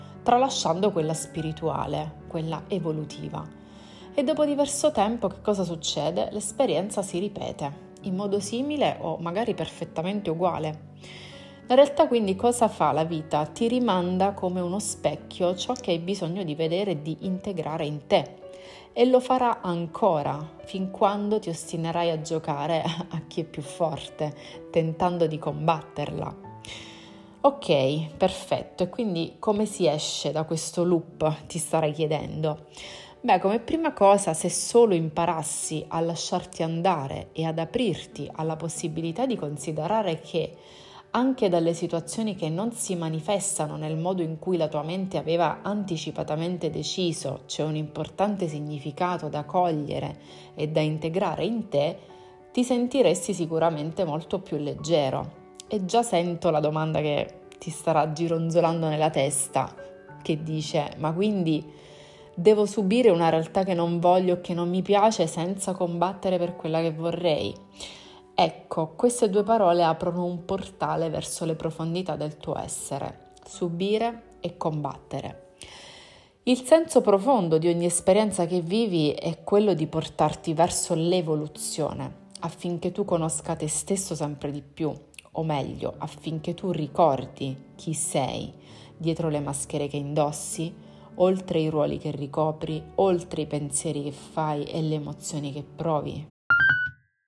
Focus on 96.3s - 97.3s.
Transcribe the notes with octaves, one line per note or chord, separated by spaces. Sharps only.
F6
G6
F#6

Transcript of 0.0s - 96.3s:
tralasciando quella spirituale, quella evolutiva e dopo diverso tempo che cosa succede? L'esperienza si ripete in modo simile o magari perfettamente uguale. La realtà quindi cosa fa la vita? Ti rimanda come uno specchio ciò che hai bisogno di vedere e di integrare in te e lo farà ancora fin quando ti ostinerai a giocare a chi è più forte, tentando di combatterla. Ok, perfetto. E quindi come si esce da questo loop? Ti starai chiedendo. Beh, come prima cosa, se solo imparassi a lasciarti andare e ad aprirti alla possibilità di considerare che anche dalle situazioni che non si manifestano nel modo in cui la tua mente aveva anticipatamente deciso, c'è un importante significato da cogliere e da integrare in te, ti sentiresti sicuramente molto più leggero. E già sento la domanda che ti starà gironzolando nella testa, che dice, ma quindi devo subire una realtà che non voglio e che non mi piace senza combattere per quella che vorrei. Ecco, queste due parole aprono un portale verso le profondità del tuo essere, subire e combattere. Il senso profondo di ogni esperienza che vivi è quello di portarti verso l'evoluzione, affinché tu conosca te stesso sempre di più, o meglio, affinché tu ricordi chi sei dietro le maschere che indossi, oltre i ruoli che ricopri, oltre i pensieri che fai e le emozioni che provi,